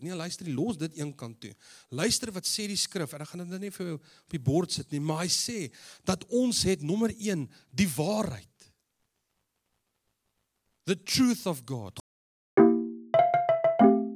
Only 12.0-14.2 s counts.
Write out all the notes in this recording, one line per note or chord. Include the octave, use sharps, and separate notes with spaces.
A#3 E4 G4
E5
F5
F5
E5
E5
A3 C4 G4 F5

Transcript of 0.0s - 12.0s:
Nee, luister, los dit een kant toe. Luister wat sê die skrif en ek gaan dit nou nie vir jou op die bord sit nie, maar hy sê dat ons het nommer 1 die waarheid. The truth of God.